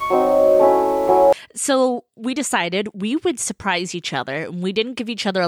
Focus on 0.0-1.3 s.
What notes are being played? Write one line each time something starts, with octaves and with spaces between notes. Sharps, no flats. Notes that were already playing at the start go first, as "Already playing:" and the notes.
Already playing: C#6
F#3 C4 D#4
A3 C#4 E4
F#3 C#4 E4 C#6